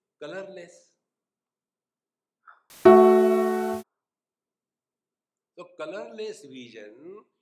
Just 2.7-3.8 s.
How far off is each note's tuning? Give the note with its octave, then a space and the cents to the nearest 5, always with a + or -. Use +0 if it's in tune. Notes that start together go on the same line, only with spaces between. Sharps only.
A3 -10 F#4 +0 E5 +25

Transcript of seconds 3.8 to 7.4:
So, colorless vision